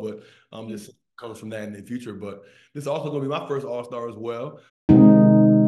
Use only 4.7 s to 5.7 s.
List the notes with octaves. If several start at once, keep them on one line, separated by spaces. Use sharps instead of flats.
C3 D#3 G#3 C4 D#4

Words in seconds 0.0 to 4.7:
But I'm um, just coming from that in the future. But this is also going to be my first All Star as well.